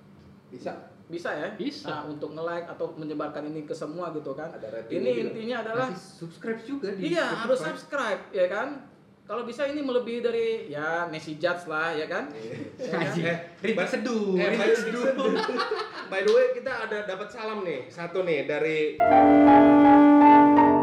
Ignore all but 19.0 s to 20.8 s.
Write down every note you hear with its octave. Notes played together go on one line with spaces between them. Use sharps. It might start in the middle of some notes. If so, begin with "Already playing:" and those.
Already playing: E5 F5
D4 G5
G#5
G#5
A5
A#5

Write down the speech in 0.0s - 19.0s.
Bisa. Bisa ya? Bisa. Nah, untuk nge-like atau menyebarkan ini ke semua gitu kan. Ada rating Ini intinya adalah Masih subscribe juga di iya Spotify. harus subscribe ya kan. Kalau bisa ini melebihi dari ya Messi Judge lah ya kan. Ya kan? Anjing. Eh, Rintik ba- seduh, eh, rintik by- seduh. By the way, kita ada dapat salam nih, satu nih dari